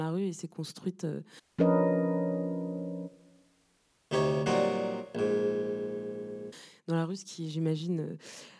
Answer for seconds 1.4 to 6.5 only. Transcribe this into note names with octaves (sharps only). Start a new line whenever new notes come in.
F3 C#4 D4 A#4 B4 D#5
D2 C3 D#4 G4 C#5
A#2 F#3 G3 C4 D#4 F#4
A#1 G#2